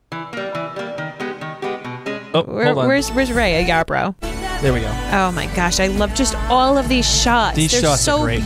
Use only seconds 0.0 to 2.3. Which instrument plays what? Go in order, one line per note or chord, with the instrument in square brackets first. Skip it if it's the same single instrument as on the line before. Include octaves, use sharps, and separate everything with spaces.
[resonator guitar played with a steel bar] E3
G3 A#3
E3
G3 A#3
D#3
G#3 B3 G4
D#3
G#3 B3 G4
B2
G#3 C#4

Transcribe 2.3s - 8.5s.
Oh, Where, where's where's Ray Yarbrough? There we go. Oh my gosh, I love just all of these shots. These They're shots are so great.